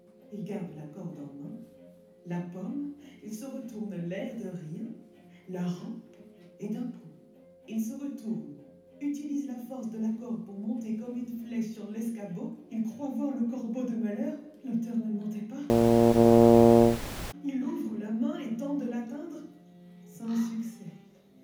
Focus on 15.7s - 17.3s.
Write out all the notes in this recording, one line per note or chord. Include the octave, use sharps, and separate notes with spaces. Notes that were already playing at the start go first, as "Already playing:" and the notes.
Already playing: A#2
A#2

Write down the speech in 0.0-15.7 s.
il garde la corde en main. La pomme, il se retourne l'air de rien. La rampe, et d'un coup, il se retourne, utilise la force de la corde pour monter comme une flèche sur l'escabeau. Il croit voir le corbeau de malheur. L'auteur ne mentait pas.